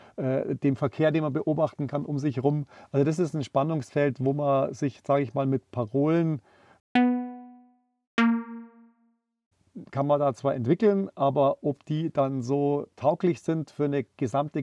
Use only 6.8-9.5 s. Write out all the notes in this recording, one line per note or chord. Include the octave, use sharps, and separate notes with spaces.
B3
A#3